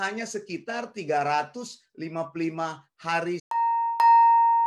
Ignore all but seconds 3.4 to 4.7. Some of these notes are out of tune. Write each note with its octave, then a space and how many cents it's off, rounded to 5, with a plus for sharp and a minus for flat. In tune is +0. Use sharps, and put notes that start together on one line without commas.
A#5 -10
A#5 -10